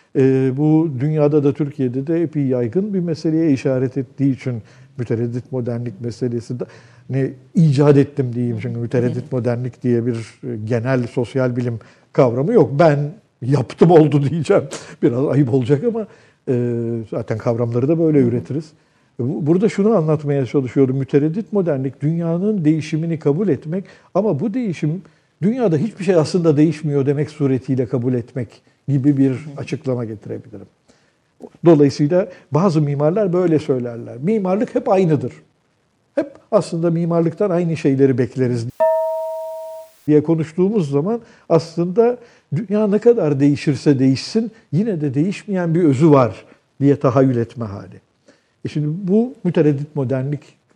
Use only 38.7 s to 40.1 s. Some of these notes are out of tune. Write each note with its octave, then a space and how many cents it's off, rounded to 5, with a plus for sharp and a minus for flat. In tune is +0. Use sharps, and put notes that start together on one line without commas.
E5 -40 A#5 +0